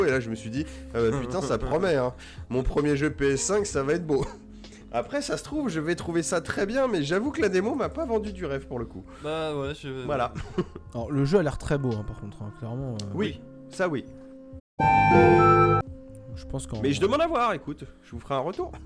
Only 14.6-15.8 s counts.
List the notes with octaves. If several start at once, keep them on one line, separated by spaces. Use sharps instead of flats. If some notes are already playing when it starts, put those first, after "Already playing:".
G#1 D3 G5 A5
F4 A4 B4
E6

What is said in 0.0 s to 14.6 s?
Et là, je me suis dit euh, Putain, ça promet, hein. Mon premier jeu PS5, ça va être beau. Après, ça se trouve, je vais trouver ça très bien, mais j'avoue que la démo m'a pas vendu du rêve pour le coup. Bah ouais, je... Voilà. Alors, le jeu a l'air très beau, hein, par contre, hein, clairement. euh, Oui, ça oui.